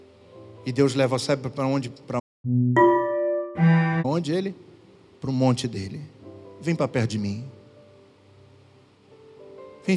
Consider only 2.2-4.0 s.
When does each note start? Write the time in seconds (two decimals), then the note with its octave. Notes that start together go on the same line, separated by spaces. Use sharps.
2.44 B2
2.76 F4 D5
3.58 E3 G5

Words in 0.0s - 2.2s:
E Deus leva, sabe para onde, para